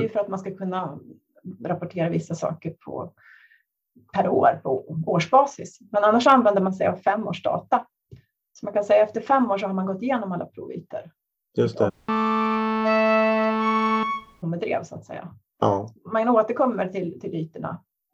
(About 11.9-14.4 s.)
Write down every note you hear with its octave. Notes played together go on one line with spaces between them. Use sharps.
A3 D6
E5
C#6